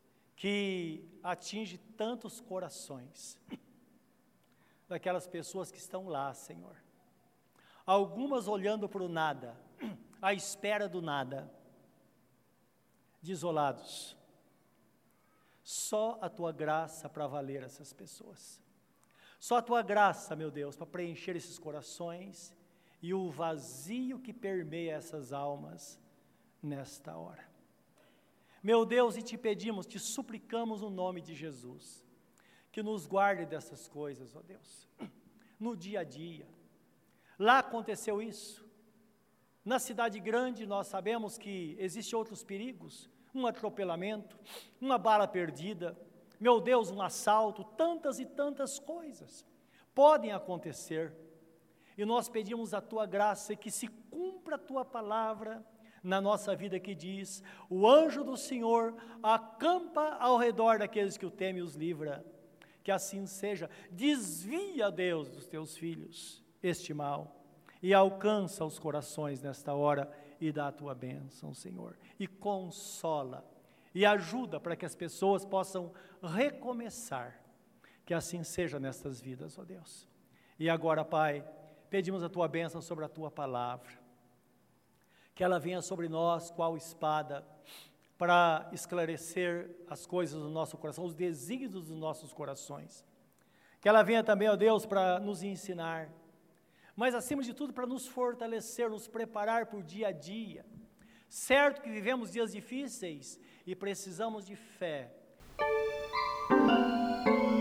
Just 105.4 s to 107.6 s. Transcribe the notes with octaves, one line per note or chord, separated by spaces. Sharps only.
A4 D5
B5 C6 D6
A3 A#3 C4 D4 G4
B3 F5 F#5
A3 B3 C5 C#5